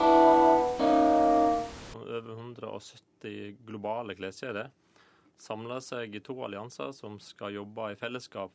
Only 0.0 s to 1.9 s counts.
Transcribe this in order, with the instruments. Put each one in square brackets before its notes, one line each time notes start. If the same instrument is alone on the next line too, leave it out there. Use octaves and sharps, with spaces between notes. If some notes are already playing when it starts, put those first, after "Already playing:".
Already playing: [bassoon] B3 [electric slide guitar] D4 E4
[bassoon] A#3 [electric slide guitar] C#4 D#4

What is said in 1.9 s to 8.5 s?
over 170 globale kleskjeder samla seg i to allianser som skal jobbe i fellesskap